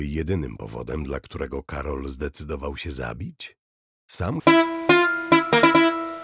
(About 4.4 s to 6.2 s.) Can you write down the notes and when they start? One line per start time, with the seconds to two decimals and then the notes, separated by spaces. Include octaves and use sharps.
4.47 E4
4.89 F4
5.32 E4
5.53 A#3
5.63 E4
5.75 E4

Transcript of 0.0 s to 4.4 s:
jedynym powodem, dla którego Karol zdecydował się zabić? Sam